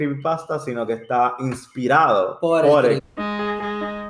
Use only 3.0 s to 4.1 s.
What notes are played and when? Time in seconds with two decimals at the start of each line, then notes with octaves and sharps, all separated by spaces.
3.17 G#3 D#4
3.39 G#4
3.60 G#3 G#4
3.81 D#4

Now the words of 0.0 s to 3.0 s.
creepypasta, sino que está inspirado por por, el,